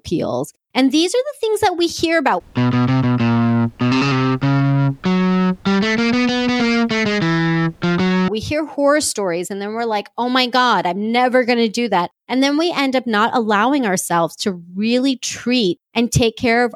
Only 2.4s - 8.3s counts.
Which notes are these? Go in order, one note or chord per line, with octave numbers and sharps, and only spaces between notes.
B2
B2
C3
B2
A#2
B2
C3
C#3
C3
C#3
F#3
G3
A3
A#3
B3
B3
B3
A#3
A3
G#3
E3
F3
F#3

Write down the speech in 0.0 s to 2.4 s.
peels. And these are the things that we hear about.